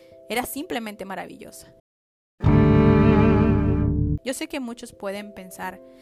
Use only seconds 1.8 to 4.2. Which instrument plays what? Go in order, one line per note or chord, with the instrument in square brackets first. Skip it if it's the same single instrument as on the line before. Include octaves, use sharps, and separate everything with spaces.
[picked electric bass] D1 G#1 D3 [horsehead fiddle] G3 A3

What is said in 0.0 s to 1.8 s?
Era simplemente maravillosa.